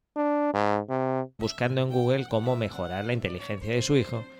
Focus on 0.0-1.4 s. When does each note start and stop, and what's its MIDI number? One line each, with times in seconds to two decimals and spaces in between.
0.16 0.53 62
0.53 0.79 44
0.89 1.21 48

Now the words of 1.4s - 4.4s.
buscando en Google cómo mejorar la inteligencia de su hijo